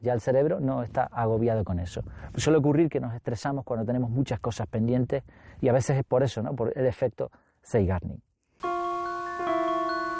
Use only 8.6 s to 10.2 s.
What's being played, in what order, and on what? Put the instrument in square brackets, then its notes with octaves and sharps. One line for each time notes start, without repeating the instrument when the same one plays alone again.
[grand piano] F4 [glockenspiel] C#6
[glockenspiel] C#6
F#6
A6
[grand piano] F4
[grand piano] E4 [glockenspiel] C#6
[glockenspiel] C#6
F#6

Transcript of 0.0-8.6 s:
Ya el cerebro no está agobiado con eso. suele ocurrir que nos estresamos cuando tenemos muchas cosas pendientes y a veces es por eso, ¿no? Por el efecto Zeigarnik.